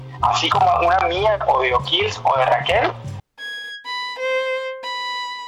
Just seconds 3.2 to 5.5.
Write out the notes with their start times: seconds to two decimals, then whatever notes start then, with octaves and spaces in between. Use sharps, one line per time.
3.39 G#6
3.86 B5
4.19 C5
4.83 B5